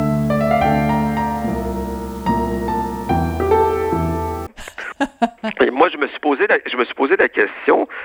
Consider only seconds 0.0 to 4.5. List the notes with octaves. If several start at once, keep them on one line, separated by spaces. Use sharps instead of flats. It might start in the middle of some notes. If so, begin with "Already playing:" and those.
Already playing: D2 D3 E5
D5
E5
F5
D2 D3 G5
A#5
A#5
C2 A#2
C2 A#2 A#5
A5
E2 E3 G5
G4
A4
E2 E3